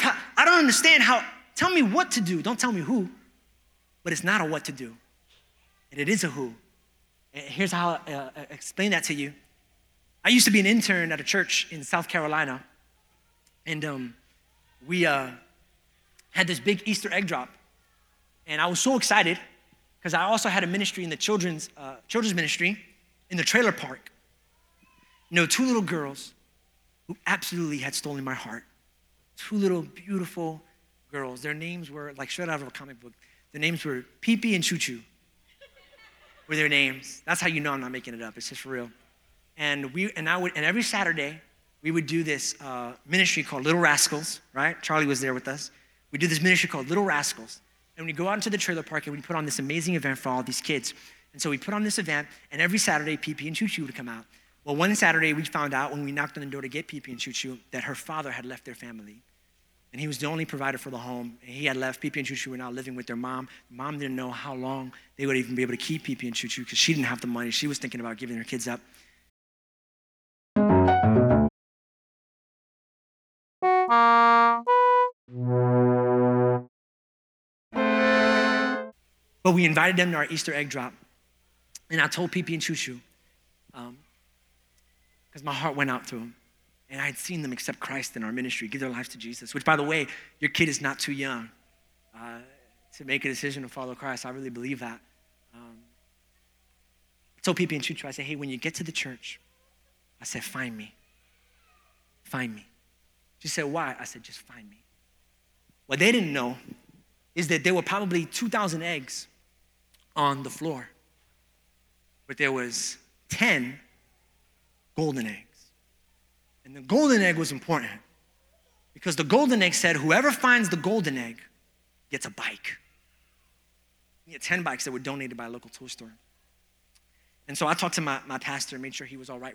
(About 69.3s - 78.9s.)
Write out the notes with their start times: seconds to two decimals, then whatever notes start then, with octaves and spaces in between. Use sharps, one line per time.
70.56 G#3
70.69 F#2
70.88 F#5
71.03 A2
71.16 B2
71.30 D2
73.63 F#4
73.90 A#3
74.68 B4
75.30 B2
77.76 A3 C4 G#4 A4 C5 F#5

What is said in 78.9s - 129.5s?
But we invited them to our Easter egg drop. And I told Pee and Choo Choo, because um, my heart went out to them. And I had seen them accept Christ in our ministry, give their lives to Jesus, which, by the way, your kid is not too young uh, to make a decision to follow Christ. I really believe that. Um, I told Pee and Choo Choo, I said, hey, when you get to the church, I said, find me. Find me. She said, why? I said, just find me. What they didn't know is that there were probably 2,000 eggs on the floor but there was 10 golden eggs. And the golden egg was important because the golden egg said whoever finds the golden egg gets a bike. We had 10 bikes that were donated by a local tool store. And so I talked to my, my pastor and made sure he was all right